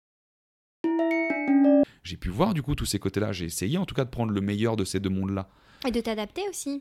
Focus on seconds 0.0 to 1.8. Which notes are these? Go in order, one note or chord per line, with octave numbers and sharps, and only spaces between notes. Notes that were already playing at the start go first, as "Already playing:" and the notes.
E4
E5
C#7
D4
C#4
D5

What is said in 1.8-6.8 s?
j'ai pu voir du coup tous ces côtés-là. J'ai essayé en tout cas de prendre le meilleur de ces deux mondes-là. Et de t'adapter aussi.